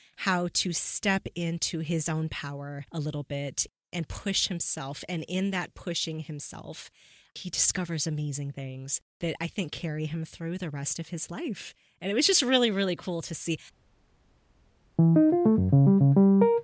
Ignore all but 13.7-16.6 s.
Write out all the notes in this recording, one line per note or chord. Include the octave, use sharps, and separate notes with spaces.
E3
D#4
F4
A3
F#2
C#3
G3
C#3
G3
A#4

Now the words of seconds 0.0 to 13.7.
how to step into his own power a little bit and push himself. And in that pushing himself, he discovers amazing things that I think carry him through the rest of his life. And it was just really, really cool to see.